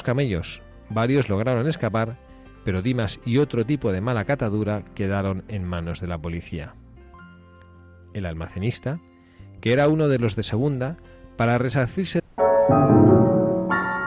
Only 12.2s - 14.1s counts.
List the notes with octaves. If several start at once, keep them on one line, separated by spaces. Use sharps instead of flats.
A4 C#5 E5 F#5 A#5
G1 C#3 E5 G5 D#6
G#2 B2 D#3 F3 G#3 A3
F#3 E4 F#4
A5 C#6 F6 A6 A#6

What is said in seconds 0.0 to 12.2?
camellos. Varios lograron escapar pero Dimas y otro tipo de mala catadura quedaron en manos de la policía. El almacenista, que era uno de los de segunda, para resarcirse